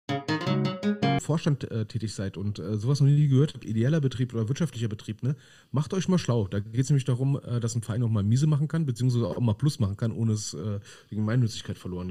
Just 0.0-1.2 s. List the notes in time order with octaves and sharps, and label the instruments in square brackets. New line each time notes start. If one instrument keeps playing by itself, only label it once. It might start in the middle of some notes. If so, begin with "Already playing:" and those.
[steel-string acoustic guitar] C#3
D#3
F3
[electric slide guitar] C#3 G#3 D#4 F#4 [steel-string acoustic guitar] F#3
[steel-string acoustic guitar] F#3
G#3
[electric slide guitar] C#3 F#3 C#4 F4 G#4 [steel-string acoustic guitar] A#3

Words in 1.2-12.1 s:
Vorstand äh, tätig seid und äh, sowas noch nie gehört habt, ideeller Betrieb oder wirtschaftlicher Betrieb, ne, macht euch mal schlau. Da geht es nämlich darum, äh, dass ein Verein auch mal miese machen kann, beziehungsweise auch mal Plus machen kann, ohne es äh, die Gemeinnützigkeit verloren